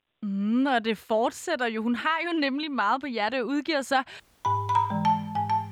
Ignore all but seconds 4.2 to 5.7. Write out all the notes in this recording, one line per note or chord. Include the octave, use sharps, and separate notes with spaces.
G#2 B5
B5
A#5
E3 G#3
A5
G#2 G#5
A5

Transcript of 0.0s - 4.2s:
Mm, og det fortsætter jo. Hun har jo nemlig meget på hjerte og udgiver så